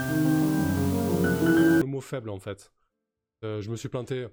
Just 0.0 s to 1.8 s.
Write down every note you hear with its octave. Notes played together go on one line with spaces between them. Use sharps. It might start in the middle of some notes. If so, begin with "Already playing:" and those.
Already playing: C3 G6
D#3
C4
G3
F#2
C#3
A#3
F3
C3 F#6
E3
F#6
C#4 G6